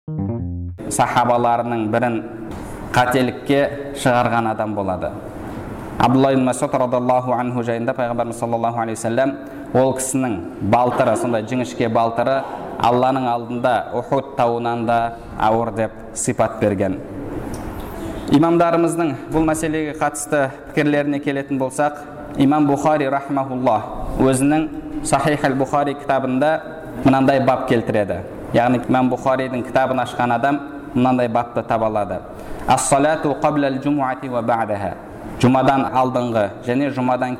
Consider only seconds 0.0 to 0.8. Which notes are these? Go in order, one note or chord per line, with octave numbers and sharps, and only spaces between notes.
D#3
G2
A#2
F2